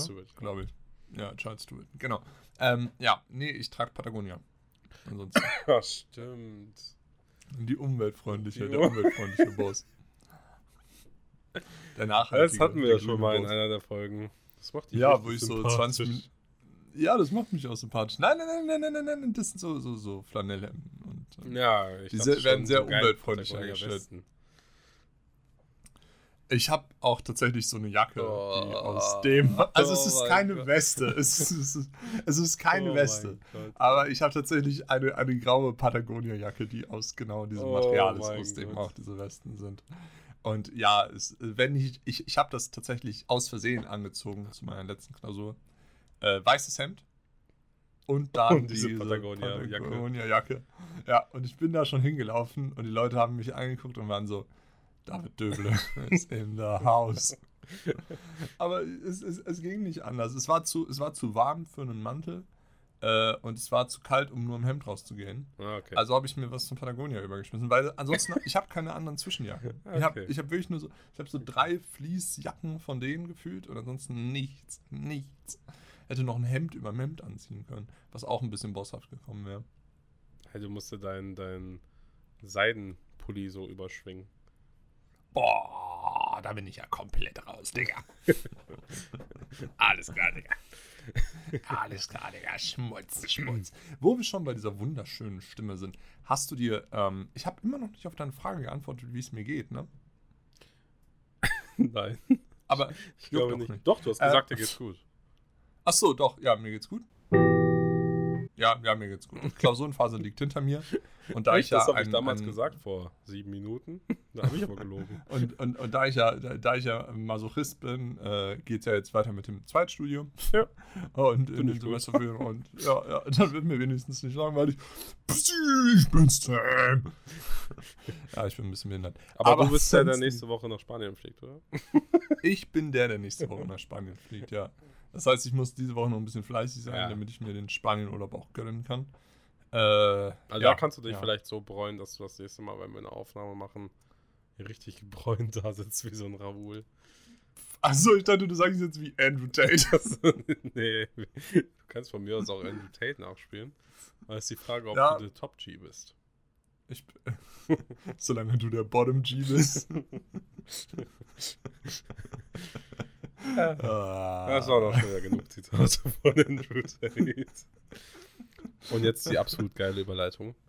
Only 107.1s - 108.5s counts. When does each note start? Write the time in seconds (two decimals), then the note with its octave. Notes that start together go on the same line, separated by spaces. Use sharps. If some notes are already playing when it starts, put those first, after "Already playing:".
107.32 G#1 B2 E3 G4 A#6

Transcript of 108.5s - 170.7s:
Ja, ja, mir geht's gut. Die Klausurenphase liegt hinter mir. Und da ich Echt? ja das habe ich damals ein- gesagt, vor sieben Minuten. Da habe ich aber gelogen. Und, und, und da, ich ja, da, da ich ja Masochist bin, äh, geht es ja jetzt weiter mit dem Zweitstudium. Ja. Und in den ich. Semesterferien. Und ja, ja, dann wird mir wenigstens nicht langweilig. Ich bin Sam. ja, ich bin ein bisschen behindert. Aber, du bist ja der ansonsten- nächste Woche nach Spanien fliegt, oder? Ich bin der, der nächste Woche nach Spanien fliegt, ja. Das heißt, ich muss diese Woche noch ein bisschen fleißig sein, Ja. damit ich mir den Spanienurlaub auch gönnen kann. Äh, Also ja, da kannst du dich ja. vielleicht so bräunen, dass du das nächste Mal, wenn wir eine Aufnahme machen, richtig gebräunt da sitzt wie so ein Raoul. Achso, ich dachte, du sagst jetzt wie Andrew Tate. Das, nee, du kannst von mir aus auch Andrew Tate nachspielen. Aber ist die Frage, ob Ja. du der Top G bist. Ich, solange du der Bottom G bist. Ah. Das war doch schon wieder genug Zitate von Andrew Tate. Und jetzt die absolut geile Überleitung.